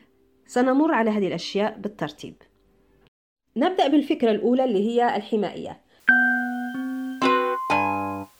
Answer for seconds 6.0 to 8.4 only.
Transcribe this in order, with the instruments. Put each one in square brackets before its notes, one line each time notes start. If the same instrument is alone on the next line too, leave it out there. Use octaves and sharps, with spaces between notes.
[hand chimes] B3 F#5 F#6 [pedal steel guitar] G6
[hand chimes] C4
[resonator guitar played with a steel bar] C4 F#4 B4 [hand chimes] C6
[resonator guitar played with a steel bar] G2 G#5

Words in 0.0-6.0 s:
سنمر على هذه الأشياء بالترتيب. نبدأ بالفكرة الأولى اللي هي الحمائية